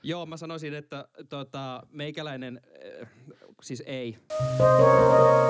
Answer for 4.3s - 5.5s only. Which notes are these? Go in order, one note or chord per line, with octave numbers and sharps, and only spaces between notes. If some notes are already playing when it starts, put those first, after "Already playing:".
Already playing: D#5
C3
C3 C5 D#5
C3 A#4 C#5
C5
A#3 A#4 C#5
D#5
C3 A#4 C#5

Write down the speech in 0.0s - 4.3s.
Joo, mä sanoisin, että tota, meikäläinen, äh, siis ei.